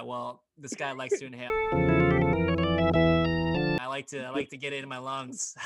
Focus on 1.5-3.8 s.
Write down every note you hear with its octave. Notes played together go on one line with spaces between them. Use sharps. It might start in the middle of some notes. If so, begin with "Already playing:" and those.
Already playing: A4
E2 C#3 F3
E4
F4
G4
A4
F2 E3 A#4
C#5
C#5
D5
E5
E2 E3 E5
A#5
D3 F3 A5